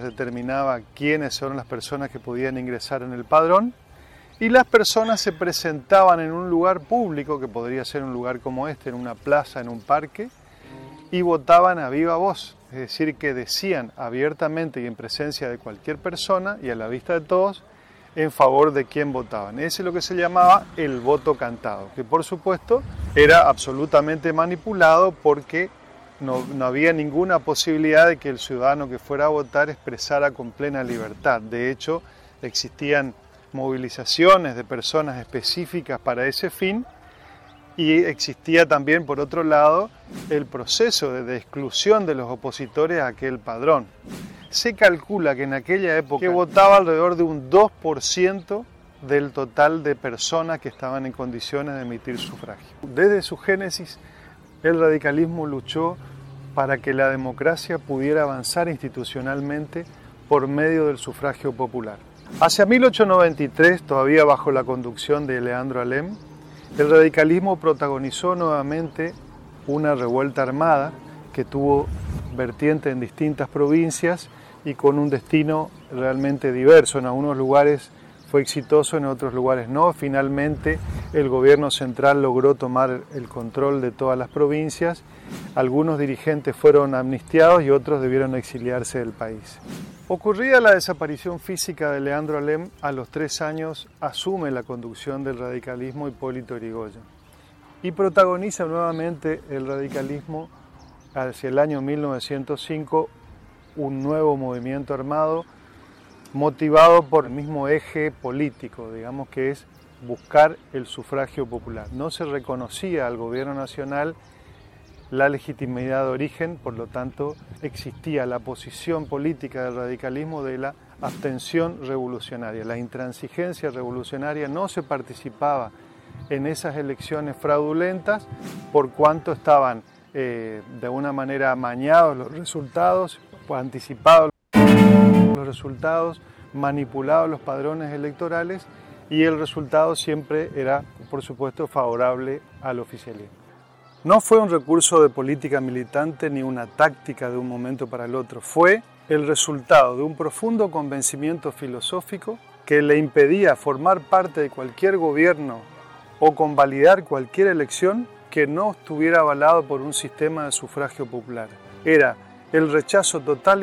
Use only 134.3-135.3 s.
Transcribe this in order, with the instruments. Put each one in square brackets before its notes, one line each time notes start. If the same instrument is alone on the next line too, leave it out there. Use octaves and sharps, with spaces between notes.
[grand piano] A#1 A2 F3 A3 D4 [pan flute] G#3
[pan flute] G3
G3
F#3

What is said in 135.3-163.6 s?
los resultados, manipulados los padrones electorales y el resultado siempre era, por supuesto, favorable al oficialismo. No fue un recurso de política militante ni una táctica de un momento para el otro, fue el resultado de un profundo convencimiento filosófico que le impedía formar parte de cualquier gobierno o convalidar cualquier elección que no estuviera avalado por un sistema de sufragio popular. Era el rechazo total